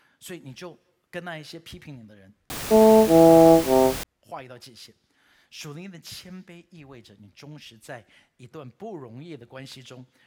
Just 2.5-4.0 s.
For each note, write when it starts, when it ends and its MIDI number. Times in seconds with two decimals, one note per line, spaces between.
2.71 3.02 57
3.09 3.58 52
3.65 3.87 48